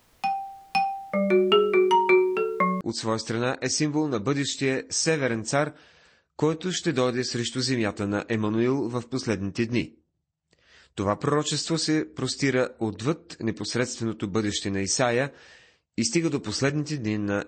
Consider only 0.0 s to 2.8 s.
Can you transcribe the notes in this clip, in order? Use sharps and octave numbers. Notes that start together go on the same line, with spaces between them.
G5
G5
G3
F#4
G#4
F#4
A#5
F#4
A4
F#3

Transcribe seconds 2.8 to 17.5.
от своя страна, е символ на бъдещия северен цар, който ще дойде срещу земята на Емануил в последните дни. Това пророчество се простира отвъд непосредственото бъдеще на Исаия и стига до последните дни на